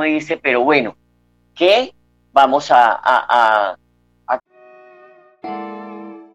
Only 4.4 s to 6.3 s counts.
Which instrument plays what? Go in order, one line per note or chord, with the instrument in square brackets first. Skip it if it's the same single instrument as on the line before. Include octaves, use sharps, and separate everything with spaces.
[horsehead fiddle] F#4 D#5
[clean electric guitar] G#3 A#3 [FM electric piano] E4 [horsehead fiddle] A4 D5 [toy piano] F#5